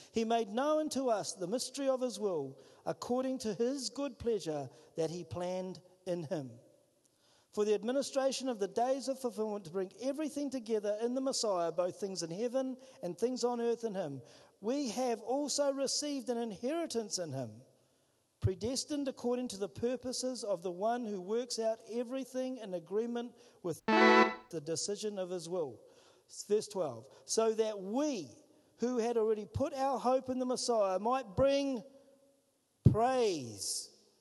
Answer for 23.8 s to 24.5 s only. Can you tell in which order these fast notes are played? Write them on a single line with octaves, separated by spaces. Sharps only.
A3 E4 F#4 B4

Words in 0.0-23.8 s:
He made known to us the mystery of his will, according to his good pleasure that he planned in him for the administration of the days of fulfillment to bring everything together in the Messiah, both things in heaven and things on earth in Him. We have also received an inheritance in Him, predestined according to the purposes of the one who works out everything in agreement with